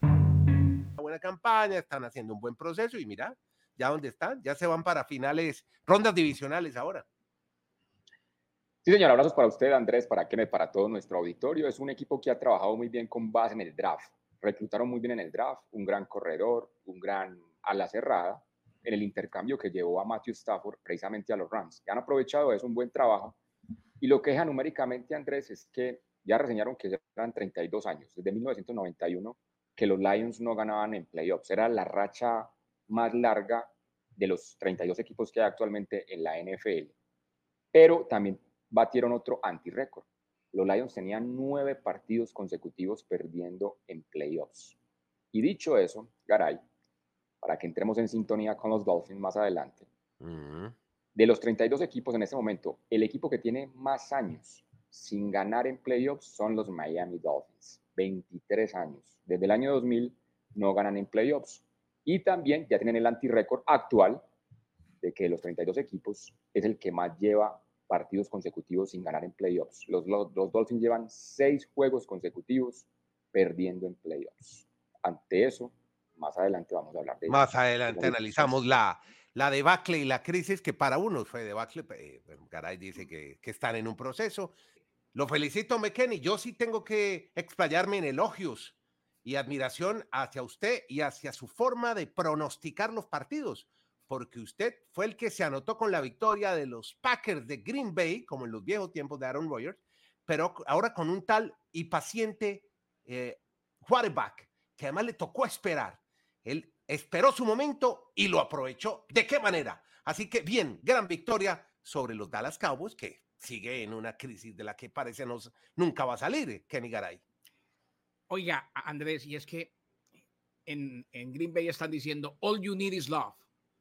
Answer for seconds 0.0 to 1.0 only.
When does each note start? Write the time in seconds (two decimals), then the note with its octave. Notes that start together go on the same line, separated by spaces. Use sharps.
0.03 F#2 D3 D4
0.48 C#4